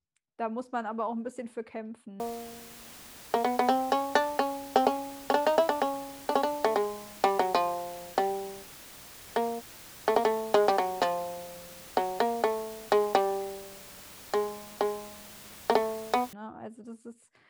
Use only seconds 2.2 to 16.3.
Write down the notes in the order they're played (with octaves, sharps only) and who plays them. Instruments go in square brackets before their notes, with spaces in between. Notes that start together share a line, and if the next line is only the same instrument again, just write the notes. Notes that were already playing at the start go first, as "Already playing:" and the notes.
Already playing: [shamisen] A#3
A#3
B3
B3
C4
C#4
D4
C#4
C4
C#4
C#4
D4
D#4
E4
D4
C#4
D4
C#4
D4
A3
G#3
G3
F#3
F3
G3
A#3
A3
A#3
A3
G#3
G3
F#3
F3
F#3
A#3
A3
G#3
G3
G#3
G#3
A#3
A3
B3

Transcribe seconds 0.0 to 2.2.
da muss man aber auch ein bisschen für kämpfen.